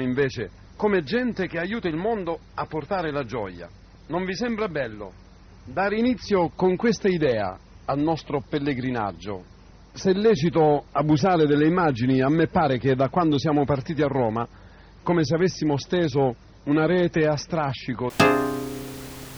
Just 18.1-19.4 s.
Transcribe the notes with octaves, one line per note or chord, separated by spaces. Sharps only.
C3 C4 D4 F4 G#4 C5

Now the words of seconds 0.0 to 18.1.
invece come gente che aiuta il mondo a portare la gioia? Non vi sembra bello dare inizio con questa idea al nostro pellegrinaggio se è lecito abusare delle immagini, a me pare che da quando siamo partiti a Roma, come se avessimo steso una rete a strascico,